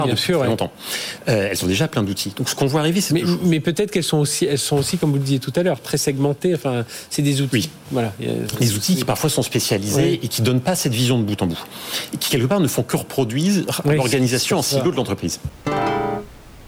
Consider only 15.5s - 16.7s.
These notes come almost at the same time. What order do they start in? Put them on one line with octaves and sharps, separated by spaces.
D3 G3 A#2 E4 G#3